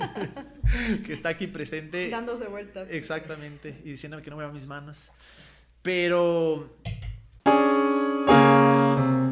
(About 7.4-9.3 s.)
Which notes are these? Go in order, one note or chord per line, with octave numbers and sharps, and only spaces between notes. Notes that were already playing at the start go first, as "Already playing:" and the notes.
C#4 D4 G#4
C#3 A#3 G#4 C#5
C3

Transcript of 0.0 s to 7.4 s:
que está aquí presente. Dándose vueltas. Exactamente, y diciéndome que no me va mis manos. Pero